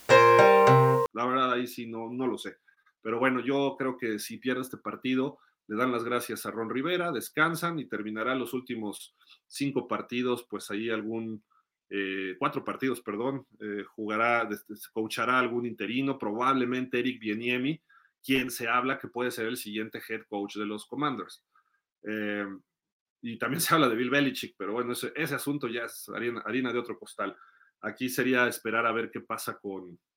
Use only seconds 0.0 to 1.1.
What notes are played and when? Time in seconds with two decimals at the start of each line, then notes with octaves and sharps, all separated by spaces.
0.09 A#2 A#4 C5
0.39 G3
0.67 C3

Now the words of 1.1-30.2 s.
La verdad, ahí sí no, no lo sé. Pero bueno, yo creo que si pierde este partido, le dan las gracias a Ron Rivera, descansan y terminará los últimos cinco partidos, pues ahí algún, eh, cuatro partidos, perdón, eh, jugará, coachará algún interino, probablemente Eric Bieniemi, quien se habla que puede ser el siguiente head coach de los Commanders. Eh, y también se habla de Bill Belichick, pero bueno, ese, asunto ya es harina, harina, de otro costal. Aquí sería esperar a ver qué pasa con,